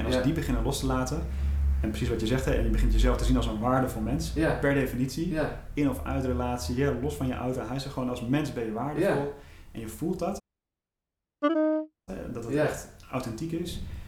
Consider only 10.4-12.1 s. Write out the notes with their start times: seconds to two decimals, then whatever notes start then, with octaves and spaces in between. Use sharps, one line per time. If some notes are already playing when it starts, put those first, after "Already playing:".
11.43 D4
11.49 E4
11.54 D#4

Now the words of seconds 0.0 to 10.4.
En als Ja. die beginnen los te laten. En precies wat je zegt. Hè, en je begint jezelf te zien als een waardevol mens. Per definitie. In of uit relatie. Los van je auto. Hij zegt gewoon als mens ben je waardevol. En je voelt dat.